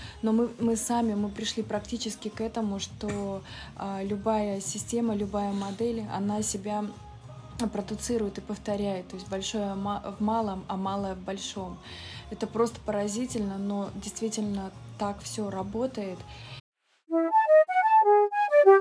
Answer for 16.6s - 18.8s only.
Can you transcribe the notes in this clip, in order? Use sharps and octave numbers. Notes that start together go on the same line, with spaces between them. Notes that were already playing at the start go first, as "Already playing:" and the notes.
E4
A5
D#5
F#5
A5
G#4
G#5
D5
G4